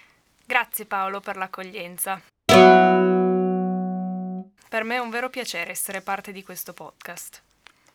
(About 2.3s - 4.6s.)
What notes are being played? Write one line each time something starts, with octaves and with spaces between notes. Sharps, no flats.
F#3 B3 E4